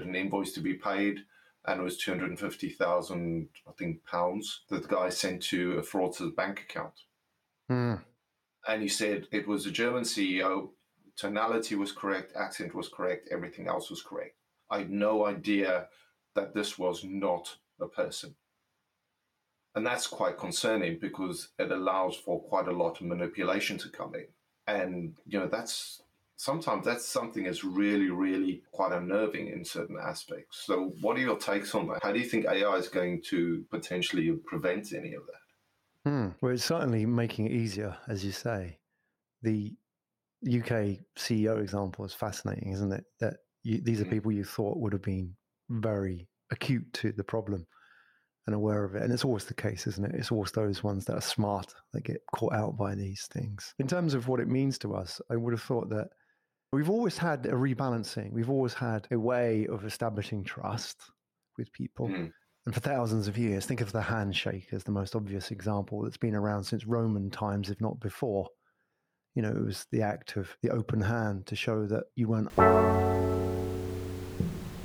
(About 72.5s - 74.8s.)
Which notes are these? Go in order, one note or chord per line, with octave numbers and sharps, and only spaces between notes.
F#2 A3 A4 E5